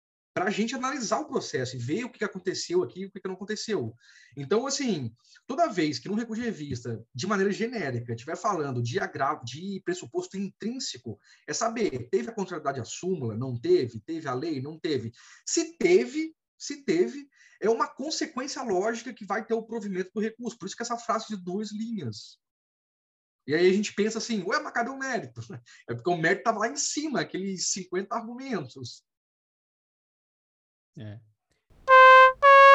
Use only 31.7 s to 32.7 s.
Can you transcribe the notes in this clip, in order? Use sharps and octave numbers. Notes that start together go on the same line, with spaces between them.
C5
C#5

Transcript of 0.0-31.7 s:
para a gente analisar o processo e ver o que aconteceu aqui e o que não aconteceu. Então, assim, toda vez que no recurso de revista, de maneira genérica, estiver falando de agravo, de pressuposto intrínseco, é saber, teve a contrariedade à súmula, não teve, teve a lei, não teve. Se teve, se teve, é uma consequência lógica que vai ter o provimento do recurso. Por isso que essa frase de duas linhas. E aí a gente pensa assim, ué, mas cadê o mérito? É porque o mérito estava lá em cima, aqueles 50 argumentos. É.